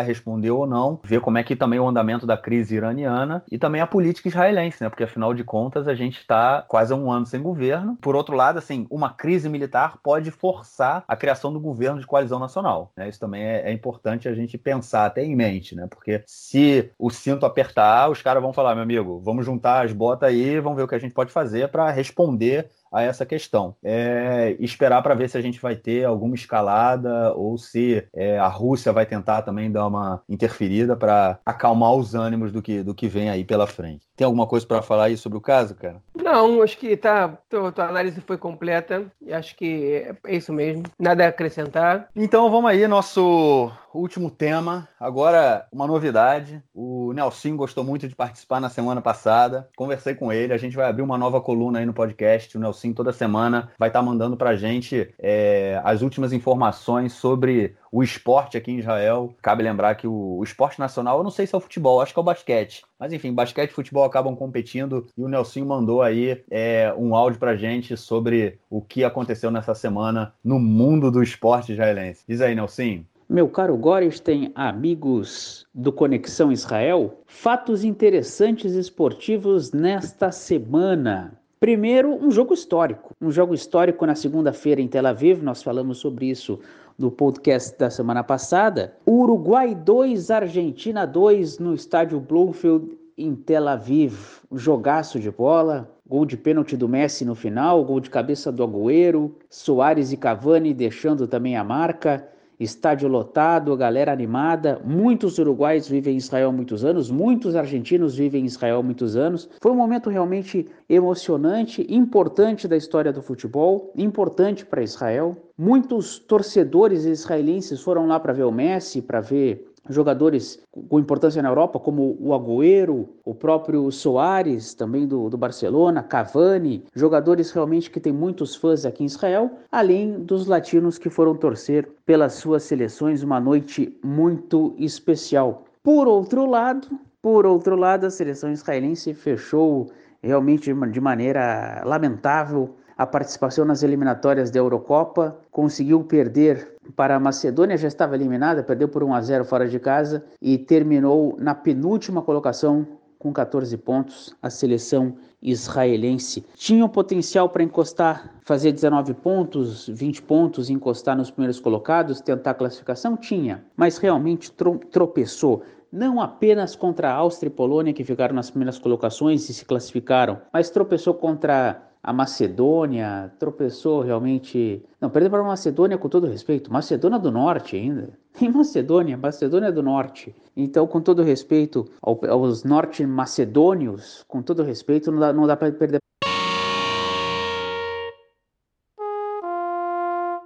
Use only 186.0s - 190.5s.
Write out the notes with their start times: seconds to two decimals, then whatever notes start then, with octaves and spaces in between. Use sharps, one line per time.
186.22 A#4 C#5
189.00 G#4
189.42 F4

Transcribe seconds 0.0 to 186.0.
responder ou não, ver como é que também o andamento da crise iraniana e também a política israelense, né? Porque afinal de contas a gente está quase um ano sem governo. Por outro lado, assim, uma crise militar pode forçar a criação do governo de coalizão nacional. Né? Isso também é, é importante a gente pensar até em mente, né? Porque se o cinto apertar, os caras vão falar, meu amigo, vamos juntar as botas aí, vamos ver o que a gente pode fazer para responder a essa questão. É, esperar para ver se a gente vai ter alguma escalada ou se é, a Rússia vai tentar também dar uma interferida para acalmar os ânimos do que, do que vem aí pela frente. Tem alguma coisa para falar aí sobre o caso, cara? Não, acho que tá. Tua, tua análise foi completa. E acho que é isso mesmo. Nada a acrescentar. Então vamos aí, nosso último tema. Agora, uma novidade. O Nelson gostou muito de participar na semana passada. Conversei com ele. A gente vai abrir uma nova coluna aí no podcast. O Nelson toda semana vai estar tá mandando pra gente é, as últimas informações sobre o esporte aqui em Israel. Cabe lembrar que o, o, esporte nacional, eu não sei se é o futebol, acho que é o basquete. Mas enfim, basquete e futebol acabam competindo e o Nelson mandou aí é, um áudio pra gente sobre o que aconteceu nessa semana no mundo do esporte israelense. Diz aí, Nelson. Meu caro Gorstein, amigos do Conexão Israel, fatos interessantes esportivos nesta semana. Primeiro, um jogo histórico. Um jogo histórico na segunda-feira em Tel Aviv, nós falamos sobre isso no podcast da semana passada. Uruguai 2, Argentina 2 no estádio Bloomfield em Tel Aviv. Jogaço de bola, gol de pênalti do Messi no final, gol de cabeça do Agüero, Soares e Cavani deixando também a marca. Estádio lotado, galera animada. Muitos uruguaios vivem em Israel há muitos anos, muitos argentinos vivem em Israel há muitos anos. Foi um momento realmente emocionante, importante da história do futebol, importante para Israel. Muitos torcedores israelenses foram lá para ver o Messi, para ver jogadores com importância na Europa, como o Agüero, o próprio Soares, também do, do Barcelona, Cavani, jogadores realmente que têm muitos fãs aqui em Israel, além dos latinos que foram torcer pelas suas seleções, uma noite muito especial. Por outro lado, por outro lado, a seleção israelense fechou realmente de maneira lamentável a participação nas eliminatórias da Eurocopa, conseguiu perder para a Macedônia, já estava eliminada, perdeu por 1 a 0 fora de casa e terminou na penúltima colocação com 14 pontos, a seleção israelense. Tinha o potencial para encostar, fazer 19 pontos, 20 pontos, encostar nos primeiros colocados, tentar a classificação? Tinha, mas realmente tropeçou. não apenas contra a Áustria e Polônia, que ficaram nas primeiras colocações e se classificaram, mas tropeçou contra a Macedônia, tropeçou realmente. Não, perdeu para a Macedônia com todo respeito. Macedônia do Norte ainda. Em Macedônia, Macedônia do Norte. Então, com todo respeito aos norte-macedônios, com todo respeito, não dá, não dá para perder